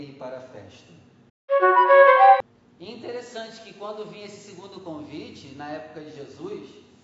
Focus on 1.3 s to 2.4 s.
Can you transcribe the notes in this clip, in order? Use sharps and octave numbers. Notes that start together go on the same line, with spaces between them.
C#5
F#4
B5
C#5
C5
G5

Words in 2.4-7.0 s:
E interessante que quando vinha esse segundo convite, na época de Jesus,